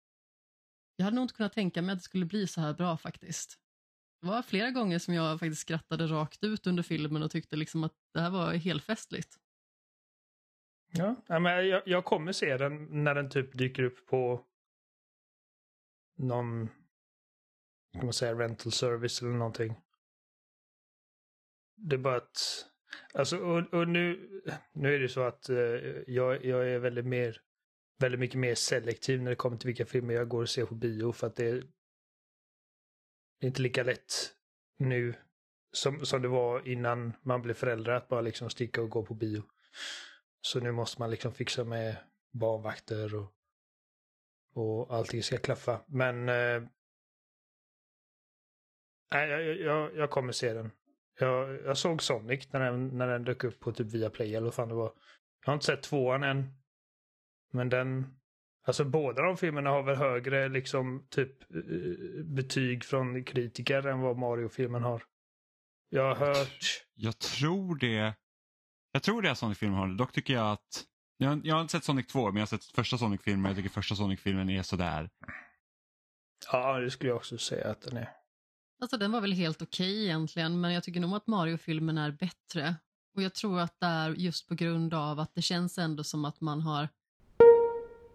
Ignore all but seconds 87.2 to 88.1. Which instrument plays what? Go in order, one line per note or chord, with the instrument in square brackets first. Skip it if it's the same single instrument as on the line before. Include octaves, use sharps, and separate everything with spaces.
[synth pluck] A#4